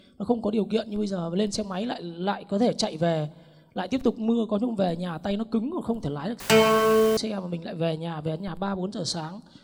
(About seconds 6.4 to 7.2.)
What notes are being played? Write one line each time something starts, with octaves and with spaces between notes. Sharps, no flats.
A3